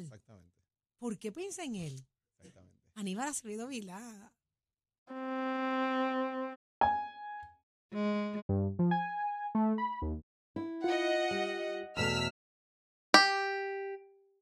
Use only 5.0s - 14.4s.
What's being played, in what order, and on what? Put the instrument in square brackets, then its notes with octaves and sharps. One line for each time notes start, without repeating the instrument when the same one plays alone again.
[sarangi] C4
[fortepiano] G#5
[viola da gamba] G#3
[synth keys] G2
F3
G#5
A3
B5
D#2
[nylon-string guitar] E4
[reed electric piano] F4 [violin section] D#5 F#5
[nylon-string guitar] G3
[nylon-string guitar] E2 B2 A3 [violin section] E6 F6 B6
[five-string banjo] G4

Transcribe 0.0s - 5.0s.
Exactamente, ¿Por qué piensa en él? exactamente. Aníbal Acevedo Vilá.